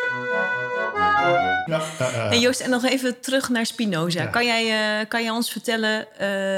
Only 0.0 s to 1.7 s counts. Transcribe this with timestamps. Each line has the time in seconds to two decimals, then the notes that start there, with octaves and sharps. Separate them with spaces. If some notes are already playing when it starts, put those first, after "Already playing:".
Already playing: B4
0.08 B2
0.30 F#3 A3
0.52 B2
0.72 F#3 A3
0.94 F#2 G#4
1.16 C#3 F3 F5
1.36 F#2 F#5